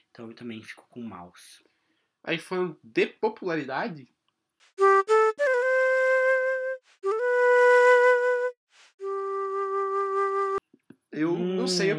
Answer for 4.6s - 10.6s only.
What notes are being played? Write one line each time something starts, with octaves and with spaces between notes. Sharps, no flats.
G4
A4
D5
C5
B4
C5
G4
A4
B4
G4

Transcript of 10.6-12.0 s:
eu não sei Hum.